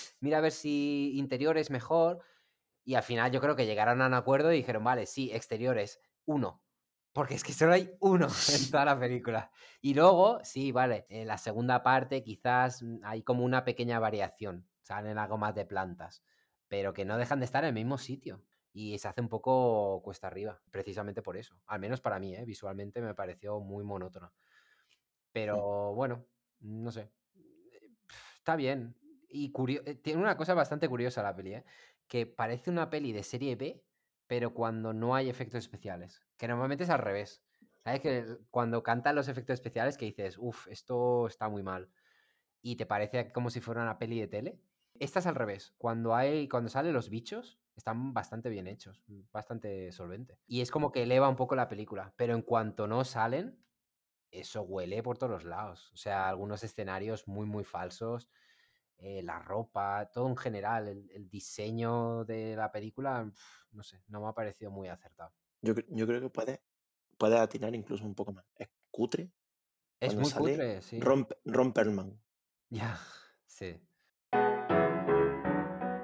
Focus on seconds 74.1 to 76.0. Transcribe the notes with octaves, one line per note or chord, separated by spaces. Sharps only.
B2 G#3 B3 F#4
F#2 C#3 E3 B3 E4
C#2 C#3 E3 G#3
E2 D3 F#3
F#3 B3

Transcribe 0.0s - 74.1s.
mira a ver si interior es mejor. Y al final yo creo que llegaron a un acuerdo y dijeron, vale, sí, exteriores, uno. Porque es que solo hay uno en toda la película. Y luego, sí, vale, en la segunda parte quizás mm, hay como una pequeña variación. Salen algo más de plantas. Pero que no dejan de estar en el mismo sitio. Y se hace un poco cuesta arriba, precisamente por eso. Al menos para mí, ¿eh? visualmente me pareció muy monótono. Pero bueno, no sé. Está bien. Y eh, tiene una cosa bastante curiosa la peli, ¿eh? que parece una peli de serie B, pero cuando no hay efectos especiales. Que normalmente es al revés. ¿Sabes? Que cuando cantan los efectos especiales que dices, uff, esto está muy mal. Y te parece como si fuera una peli de tele. Esta es al revés. Cuando hay, cuando salen los bichos, están bastante bien hechos, bastante solvente. Y es como que eleva un poco la película. Pero en cuanto no salen, eso huele por todos los lados. O sea, algunos escenarios muy, muy falsos. eh, la ropa, todo en general, el, el diseño de la película, pf, no sé, no me ha parecido muy acertado. Yo, cre- yo creo que puede, puede atinar incluso un poco más. Es cutre. Es muy sale cutre, sí. Romp- Romperman Ya, sí.